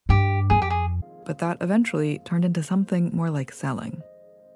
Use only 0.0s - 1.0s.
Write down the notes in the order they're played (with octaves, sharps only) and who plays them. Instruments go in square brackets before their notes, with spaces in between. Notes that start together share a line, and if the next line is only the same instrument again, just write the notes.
[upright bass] G2 [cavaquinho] G4
[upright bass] F2 [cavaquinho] G#4
[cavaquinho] G4
G#4